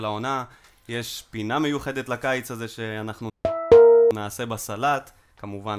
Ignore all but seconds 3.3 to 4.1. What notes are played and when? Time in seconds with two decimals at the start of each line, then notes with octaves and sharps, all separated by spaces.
3.45 E5
3.72 A#4